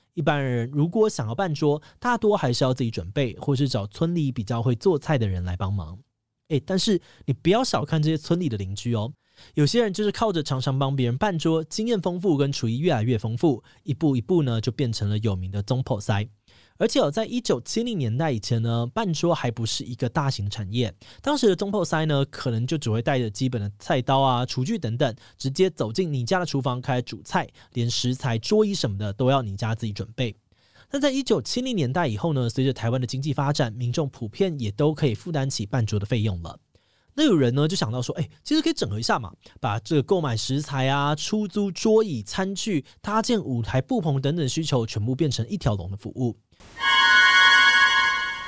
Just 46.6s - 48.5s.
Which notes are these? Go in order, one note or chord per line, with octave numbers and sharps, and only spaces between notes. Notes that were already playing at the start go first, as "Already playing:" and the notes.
A#5 C6 C#6 F#6 G#6